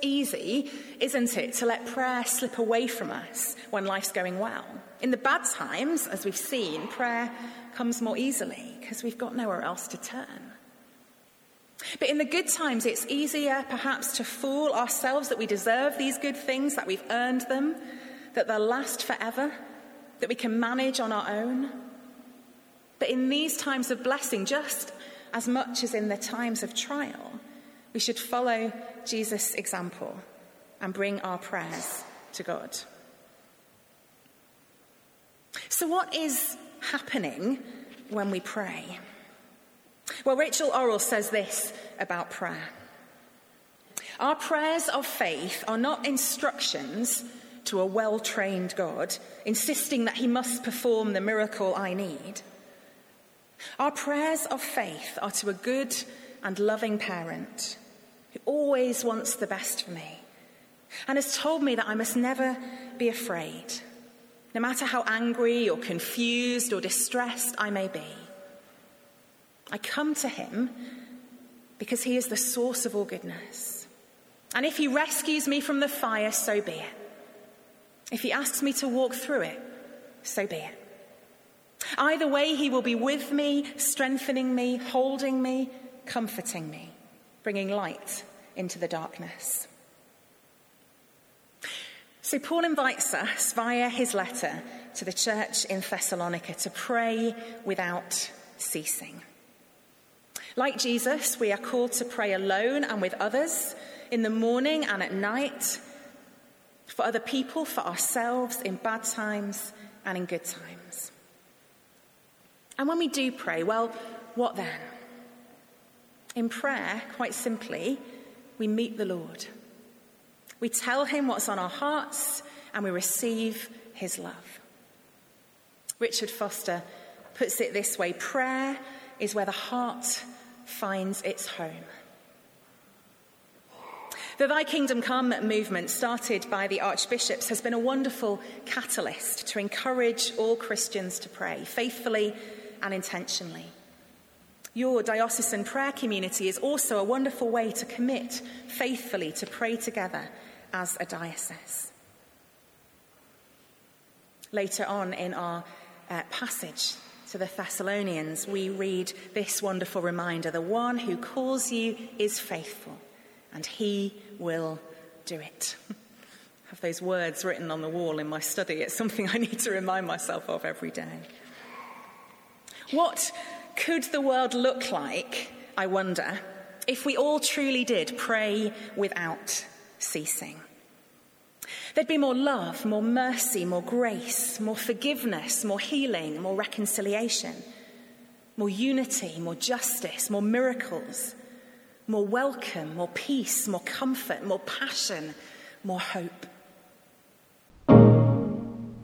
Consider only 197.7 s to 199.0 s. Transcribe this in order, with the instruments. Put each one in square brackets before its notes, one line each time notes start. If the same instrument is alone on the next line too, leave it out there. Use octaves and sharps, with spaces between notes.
[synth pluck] A#2 D#3 G#3 A#3 C#4 D#4